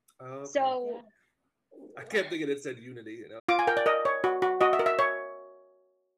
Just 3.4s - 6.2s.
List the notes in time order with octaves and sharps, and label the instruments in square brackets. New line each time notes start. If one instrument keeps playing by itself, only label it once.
[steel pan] F4 D6
G#5
A#4 G5
D5
A#4 D#5
C#5
F#4
F#4
F#4 D#5
E5
A#4
E5
C#5